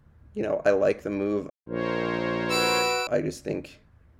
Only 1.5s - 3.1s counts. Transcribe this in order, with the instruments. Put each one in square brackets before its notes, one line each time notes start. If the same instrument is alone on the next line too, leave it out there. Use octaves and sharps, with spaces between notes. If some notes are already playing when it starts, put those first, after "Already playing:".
[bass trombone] A#1 [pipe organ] A#4 C5 C#5
[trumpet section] F#4 B4 [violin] E6 D7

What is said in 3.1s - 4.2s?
I just think